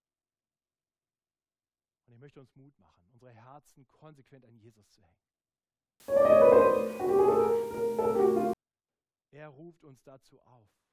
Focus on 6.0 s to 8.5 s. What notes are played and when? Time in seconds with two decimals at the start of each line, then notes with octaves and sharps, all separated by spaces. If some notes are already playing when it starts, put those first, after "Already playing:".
6.08 C#5
6.16 D5
6.25 D#5
6.33 C#5
6.41 B4
6.52 C5
6.58 B4
7.00 F#4
7.09 G4
7.19 G#4
7.28 A4
7.39 A#4
7.71 A#4
7.99 A4
8.04 A#4
8.15 G4
8.19 F#4
8.36 F4